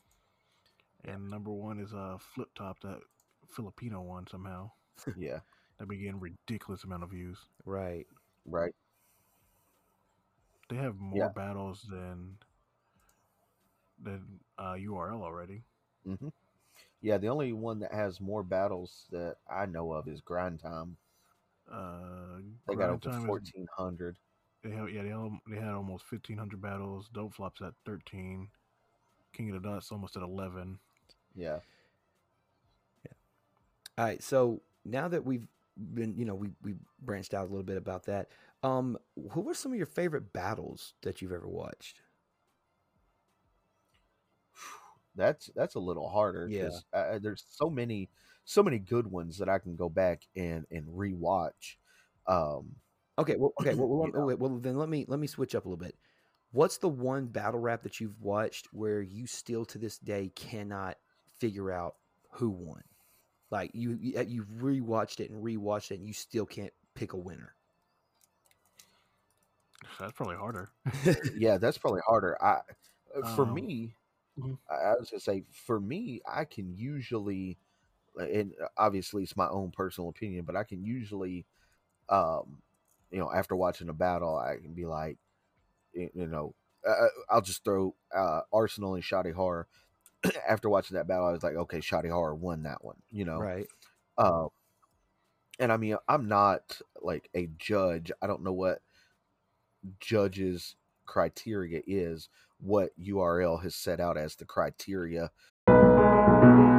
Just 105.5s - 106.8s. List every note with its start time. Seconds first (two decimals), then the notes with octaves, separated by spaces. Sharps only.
105.67 B1 B4
105.82 B1
105.97 G#3
106.12 G#3
106.27 B1
106.42 B2
106.56 G#3